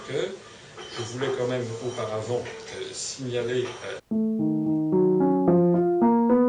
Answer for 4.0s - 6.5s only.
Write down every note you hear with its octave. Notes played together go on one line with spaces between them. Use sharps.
A3
D#3
D#3
F#3
C#4
F3
F4
A#3
B3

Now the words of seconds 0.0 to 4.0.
cœur. Je voulais quand même auparavant euh, signaler euh,